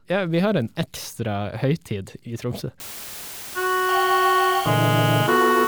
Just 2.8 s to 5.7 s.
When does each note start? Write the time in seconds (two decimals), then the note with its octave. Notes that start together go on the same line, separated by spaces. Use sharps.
3.56 F#4
3.89 F5 G5 C#6
4.66 A#2 D3 E3 G#3
5.28 B3 F4 F#4 A4